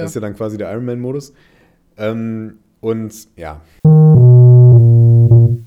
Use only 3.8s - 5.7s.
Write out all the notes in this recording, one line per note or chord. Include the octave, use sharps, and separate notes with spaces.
D#3
B2
A#2
A#2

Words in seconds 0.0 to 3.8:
Das ist ja dann quasi der Ironman-Modus. Ähm, und ja,